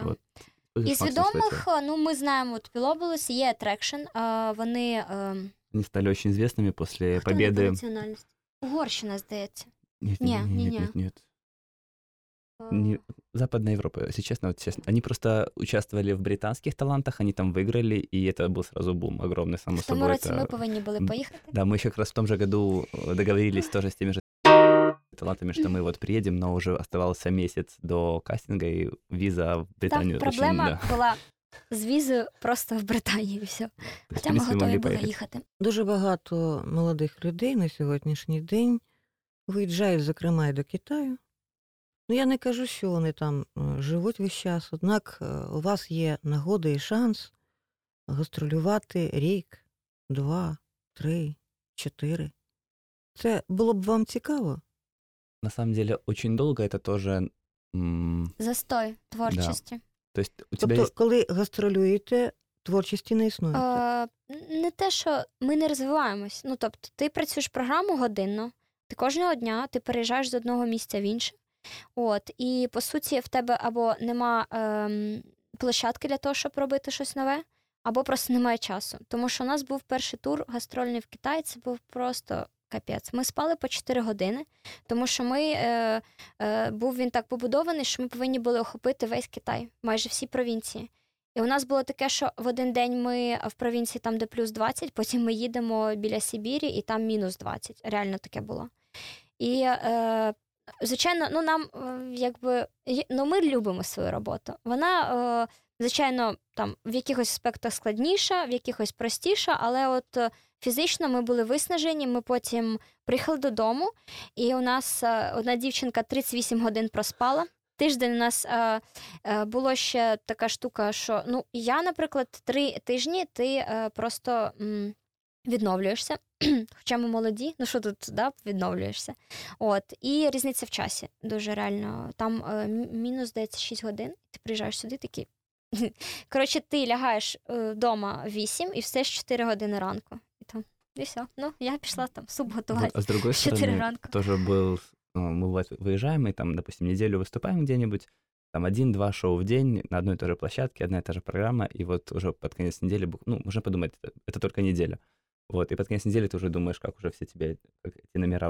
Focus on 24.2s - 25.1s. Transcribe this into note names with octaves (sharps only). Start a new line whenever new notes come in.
D#3 D#4 F#4 G4 D#5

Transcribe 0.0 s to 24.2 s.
вот із максимум своего відомих, тела. е, ну ми знаємо, от Білоболос є Attraction, е, вони е, Они стали очень известными после хто вони по победы. національності? Угорщина, здається. Нет, Не, нет, не, нет, не. нет, нет. Е, Не- Западная Европа, если честно, вот честно. Они просто участвовали в британских талантах, они там выиграли, и это был сразу бум огромный, само В тому собой. році это- ми повинні були М, поїхати. Да, мы еще как раз в том же году э, договорились тоже с теми же